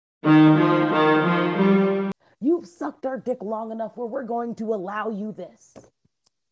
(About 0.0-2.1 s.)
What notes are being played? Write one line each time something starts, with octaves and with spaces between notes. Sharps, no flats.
D#3
F3
D#3
F3
G3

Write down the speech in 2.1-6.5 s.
You've sucked our dick long enough where we're going to allow you this.